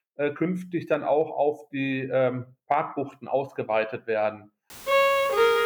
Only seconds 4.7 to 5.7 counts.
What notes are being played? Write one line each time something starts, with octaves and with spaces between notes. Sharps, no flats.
C#5
G#4 A#4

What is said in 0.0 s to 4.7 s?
künftig dann auch auf die ähm, Parkbuchten ausgeweitet werden.